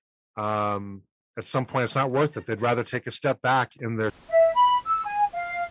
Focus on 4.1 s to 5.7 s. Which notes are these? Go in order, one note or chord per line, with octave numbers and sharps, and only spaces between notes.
E5
B5
E6
G#5
F5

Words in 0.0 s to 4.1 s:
um, at some point it's not worth it they'd rather take a step back in their